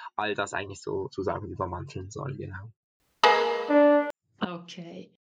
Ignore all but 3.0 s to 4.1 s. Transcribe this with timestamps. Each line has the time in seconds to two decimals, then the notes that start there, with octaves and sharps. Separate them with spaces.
3.23 G#3 A#3 B4
3.70 D4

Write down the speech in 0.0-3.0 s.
all das eigentlich sozusagen übermanteln soll, genau.